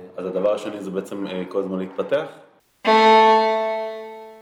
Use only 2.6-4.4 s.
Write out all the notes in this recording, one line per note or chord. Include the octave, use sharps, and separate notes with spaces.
A3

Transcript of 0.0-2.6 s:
אז הדבר השני זה בעצם אה, כל הזמן להתפתח?